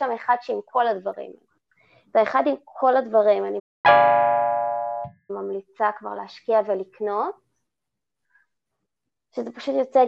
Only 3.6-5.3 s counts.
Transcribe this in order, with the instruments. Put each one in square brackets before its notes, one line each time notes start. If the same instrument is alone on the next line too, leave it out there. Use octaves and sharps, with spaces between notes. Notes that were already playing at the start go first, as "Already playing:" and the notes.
[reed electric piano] D5 F5 G#5 B5